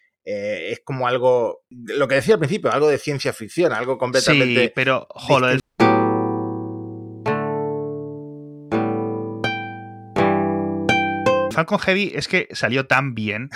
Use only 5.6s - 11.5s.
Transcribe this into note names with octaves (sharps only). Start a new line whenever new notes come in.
A2 F#3 B3 G4
D3 A3
A2 G3 B3
G5
G2 E3 G3
G5
C5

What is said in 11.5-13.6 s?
Falcon Heavy es que salió tan bien.